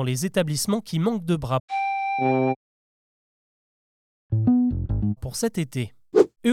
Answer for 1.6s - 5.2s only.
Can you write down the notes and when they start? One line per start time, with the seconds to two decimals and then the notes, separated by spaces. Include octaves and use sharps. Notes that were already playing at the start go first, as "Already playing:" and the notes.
1.70 G5
2.20 C3
4.32 A2
4.47 B3
4.71 F1
4.89 G#1
5.02 G#2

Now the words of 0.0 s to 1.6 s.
les établissements qui manquent de bras